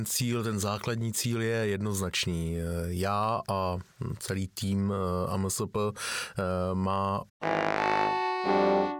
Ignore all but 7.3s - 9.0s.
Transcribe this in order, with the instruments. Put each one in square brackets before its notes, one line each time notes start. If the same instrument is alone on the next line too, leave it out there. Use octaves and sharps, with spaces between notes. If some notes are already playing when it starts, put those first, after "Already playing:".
[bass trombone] G#1 [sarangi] E3
[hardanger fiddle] F#4 [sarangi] A5
[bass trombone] F2 [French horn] G3 [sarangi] D4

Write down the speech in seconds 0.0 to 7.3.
cíl, ten základní cíl je jednoznačný. Eh, já a celý tým eh, AMSP má